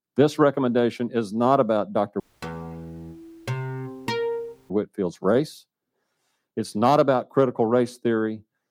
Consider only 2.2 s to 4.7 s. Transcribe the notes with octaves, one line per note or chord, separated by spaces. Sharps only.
E2
C3
A#4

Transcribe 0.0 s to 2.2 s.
This recommendation is not about Dr.